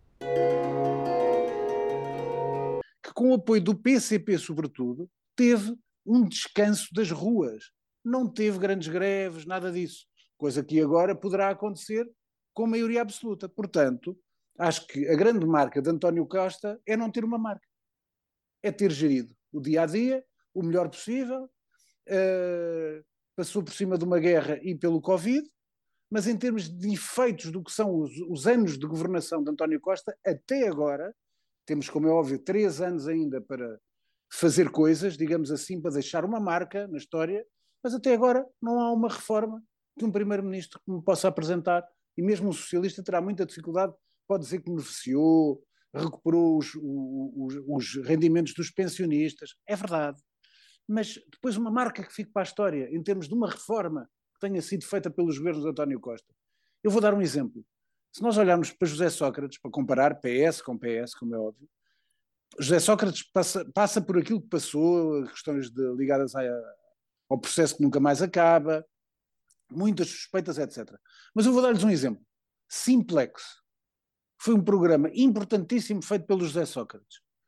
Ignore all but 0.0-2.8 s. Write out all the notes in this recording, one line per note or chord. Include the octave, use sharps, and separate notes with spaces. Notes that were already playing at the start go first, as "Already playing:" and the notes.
C#3 B4
F4
G#3 B3
C#4
C#3 D#4
G#3 B3 F4
B2 F4
A#4
A#3
A#4
B2 G#4
A#3 A#4
C#3 A#4
A#4
F#3 B3
A#4
C#3
F#3 B3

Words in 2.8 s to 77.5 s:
que, com o apoio do PCP, sobretudo, teve um descanso das ruas. Não teve grandes greves, nada disso. Coisa que agora poderá acontecer com maioria absoluta. Portanto, acho que a grande marca de António Costa é não ter uma marca. É ter gerido o dia a dia o melhor possível, uh, passou por cima de uma guerra e pelo Covid, mas em termos de efeitos do que são os, os, anos de governação de António Costa, até agora, temos, como é óbvio, três anos ainda para fazer coisas, digamos assim, para deixar uma marca na história, mas até agora não há uma reforma de um primeiro-ministro que me possa apresentar E mesmo um socialista terá muita dificuldade, pode dizer que beneficiou, recuperou os, os, os rendimentos dos pensionistas, é verdade. Mas depois uma marca que fique para a história, em termos de uma reforma que tenha sido feita pelos governos de António Costa. Eu vou dar um exemplo. Se nós olharmos para José Sócrates, para comparar PS com PS, como é óbvio, José Sócrates passa, passa por aquilo que passou, questões de, ligadas ao processo que nunca mais acaba, muitas suspeitas, etc. Mas eu vou dar-lhes um exemplo. Simplex foi um programa importantíssimo feito pelo José Sócrates.